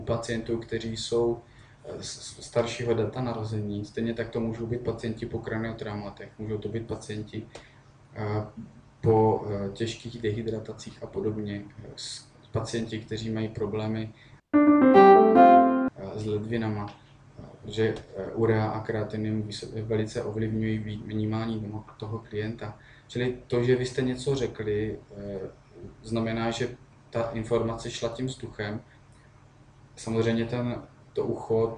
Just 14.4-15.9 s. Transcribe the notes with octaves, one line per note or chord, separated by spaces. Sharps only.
D4
D4
C4
G3 G4
A3
C4 F4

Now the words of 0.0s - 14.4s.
pacientů, kteří jsou staršího data narození. Stejně tak to můžou být pacienti po kraniotraumatech, můžou to být pacienti po e, těžkých dehydratacích a podobně, pacienti, kteří mají problémy